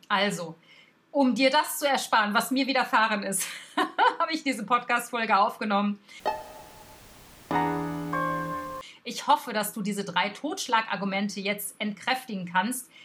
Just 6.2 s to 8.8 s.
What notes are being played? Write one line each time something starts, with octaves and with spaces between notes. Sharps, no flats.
D#5 A5
E2 E3 B3 D4 G#4 F#5 A#5
C5 D5 C#6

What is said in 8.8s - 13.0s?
Ich hoffe, dass du diese drei Totschlagargumente jetzt entkräftigen kannst.